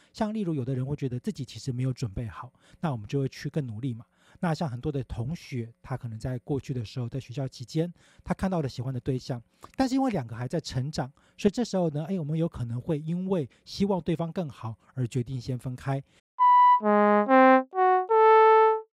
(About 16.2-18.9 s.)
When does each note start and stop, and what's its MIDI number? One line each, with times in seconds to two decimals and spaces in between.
16.40 16.75 83
16.83 17.22 56
17.29 17.57 60
17.75 18.02 66
18.11 18.78 69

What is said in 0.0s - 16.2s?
像例如有的人会觉得自己其实没有准备好，那我们就会去更努力嘛。那像很多的同学，他可能在过去的时候，在学校期间，他看到了喜欢的对象，但是因为两个还在成长，所以这时候呢，哎，我们有可能会因为希望对方更好而决定先分开。